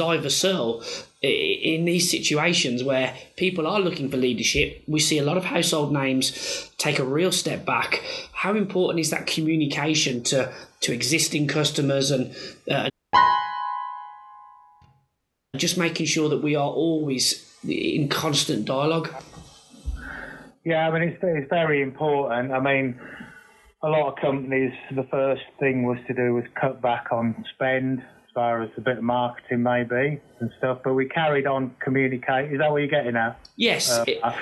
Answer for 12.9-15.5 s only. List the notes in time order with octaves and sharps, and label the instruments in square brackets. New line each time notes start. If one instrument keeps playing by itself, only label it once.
[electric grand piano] G#5 B5 C6 F#6 A#6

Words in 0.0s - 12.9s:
Ivor Searle in these situations where people are looking for leadership, we see a lot of household names take a real step back. How important is that communication to to existing customers and uh,